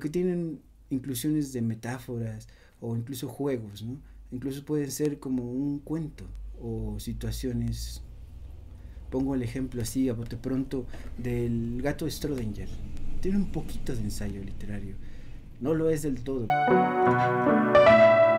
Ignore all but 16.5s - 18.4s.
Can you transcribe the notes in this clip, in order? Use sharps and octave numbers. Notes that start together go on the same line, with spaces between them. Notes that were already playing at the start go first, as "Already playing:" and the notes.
Already playing: D3 F#5
F#3 B3
B2
A3 D4
D5
A2 E5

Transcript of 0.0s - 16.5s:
que tienen inclusiones de metáforas o incluso juegos, ¿no? Incluso pueden ser como un cuento o situaciones. Pongo el ejemplo así a bote pronto del gato de. Tiene un poquito de ensayo literario no lo es del todo,